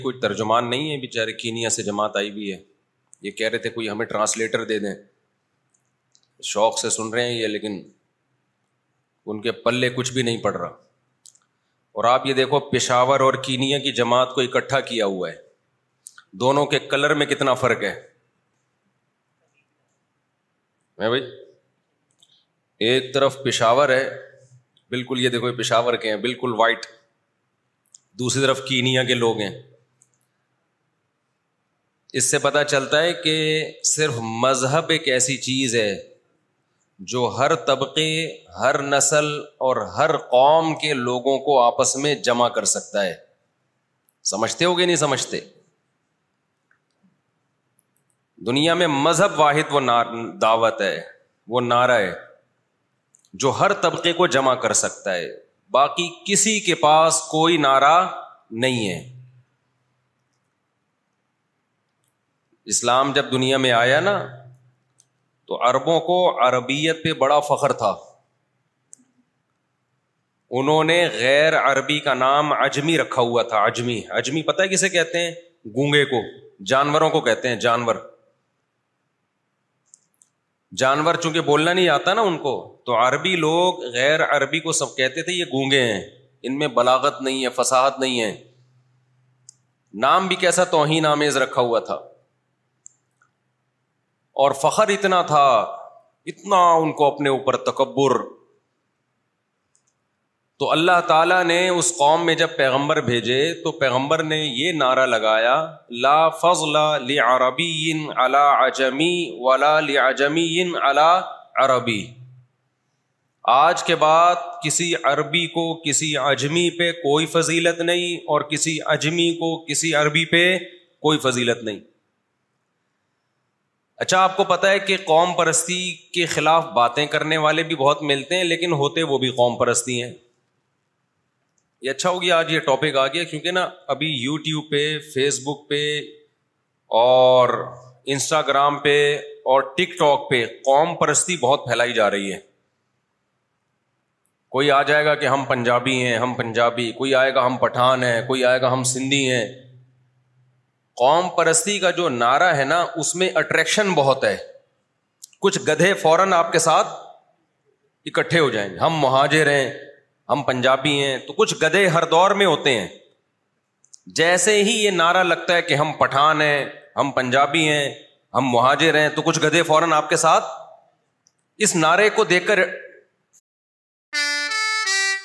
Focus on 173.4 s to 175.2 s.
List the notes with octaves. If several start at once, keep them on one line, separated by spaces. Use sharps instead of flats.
D4
A4
G4